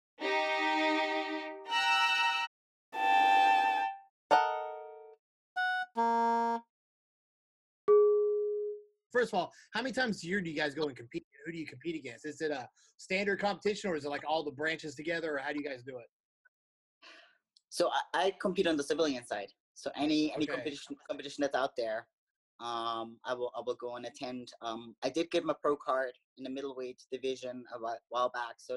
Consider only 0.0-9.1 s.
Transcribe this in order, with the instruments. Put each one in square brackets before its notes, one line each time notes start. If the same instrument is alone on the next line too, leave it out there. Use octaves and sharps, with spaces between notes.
[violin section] D#4 G4
G5 A#5 E6 F#6
[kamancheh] G5 A5
[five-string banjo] A4 A#4 D#5 F#5
[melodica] F#5
A#3
[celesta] G#4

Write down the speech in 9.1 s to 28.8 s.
First of all, how many times a year do you guys go and compete? Who do you compete against? Is it a standard competition, or is it like all the branches together, or how do you guys do it? So I, I compete on the civilian side. So any any okay. competition competition that's out there, um, I will I will go and attend. Um, I did get my pro card in the middleweight division a while back, so